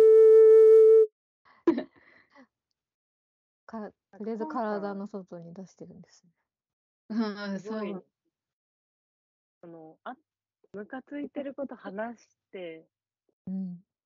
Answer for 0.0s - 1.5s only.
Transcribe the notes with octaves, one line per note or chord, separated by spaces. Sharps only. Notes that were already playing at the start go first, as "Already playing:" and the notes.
Already playing: A4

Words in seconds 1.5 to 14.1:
か、とりあえず体の外に出してるん。ですね。うん、すごいそう。そのあムカついてること話してうん。